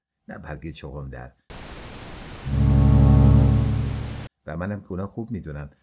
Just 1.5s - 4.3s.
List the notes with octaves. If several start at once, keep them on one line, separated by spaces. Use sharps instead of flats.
C#2 A2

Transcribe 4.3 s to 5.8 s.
و منم که اونا خوب می‌دونن.